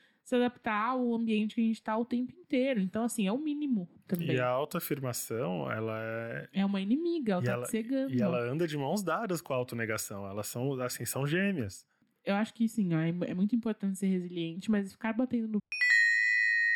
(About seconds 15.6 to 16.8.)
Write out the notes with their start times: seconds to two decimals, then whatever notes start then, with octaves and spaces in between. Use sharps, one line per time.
15.72 D#7
15.81 B6
15.90 A#6